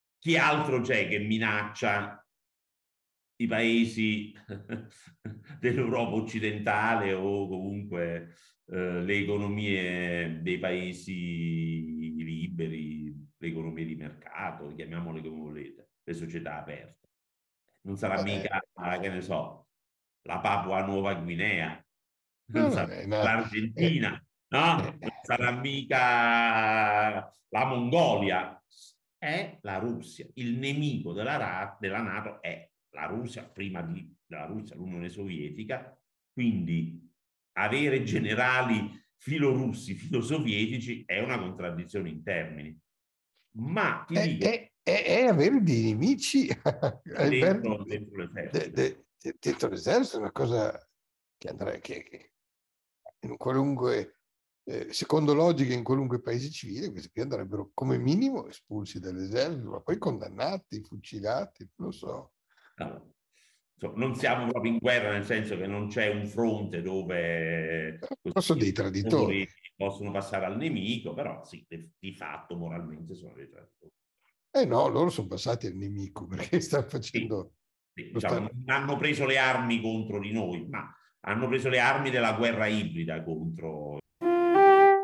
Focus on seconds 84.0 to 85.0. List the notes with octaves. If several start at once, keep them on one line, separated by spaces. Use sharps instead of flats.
F4
G4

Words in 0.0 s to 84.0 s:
chi altro c'è che minaccia i paesi dell'Europa occidentale o comunque eh, le economie dei paesi liberi, le economie di mercato, chiamiamole come volete, le società aperte. Non sarà Vabbè. mica, che ne so, la Papua Nuova Guinea, non sarà no. l'Argentina, eh, no? Non sarà mica la Mongolia, è la Russia. Il nemico della, della Nato è la Russia, prima di, della Russia l'Unione Sovietica, quindi avere generali filorussi, filosovietici è una contraddizione in termini. Ma ti è, dico... È, è, è avere dei nemici dentro, dentro dentro l'esercito è una cosa che andrà, che, che in qualunque, eh, secondo logica in qualunque paese civile, questi qui andrebbero come minimo espulsi dall'esercito, ma poi condannati, fucilati, non lo so. No. Non siamo proprio in guerra, nel senso che non c'è un fronte dove sono dei traditori possono passare al nemico, però sì, di fatto moralmente sono dei traditori. Eh no, loro sono passati al nemico perché stanno facendo... Sì, sì, diciamo, stanno... hanno preso le armi contro di noi, ma hanno preso le armi della guerra ibrida contro